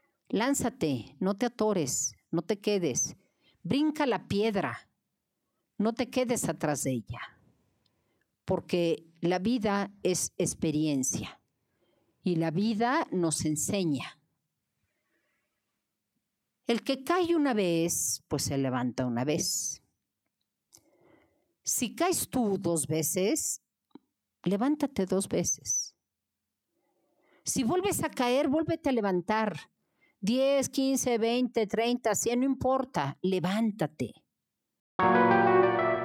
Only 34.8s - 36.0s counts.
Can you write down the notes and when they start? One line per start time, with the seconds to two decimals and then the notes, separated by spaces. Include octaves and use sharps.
34.99 A#2 F#3 C#5
35.15 B4
35.31 G4
35.47 F#4
35.63 D5
35.79 E5